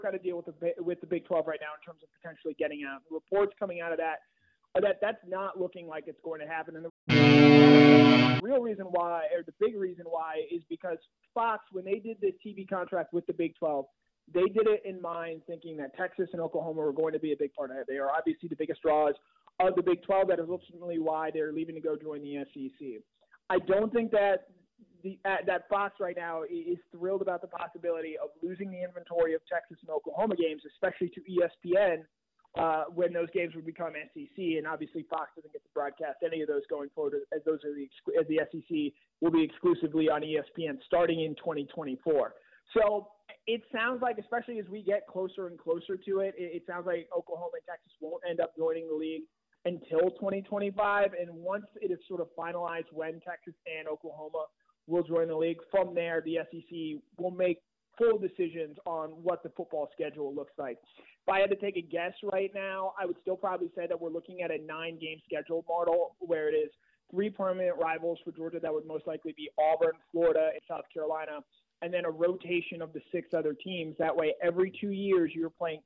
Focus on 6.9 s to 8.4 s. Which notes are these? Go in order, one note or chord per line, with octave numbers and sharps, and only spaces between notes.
B2 D3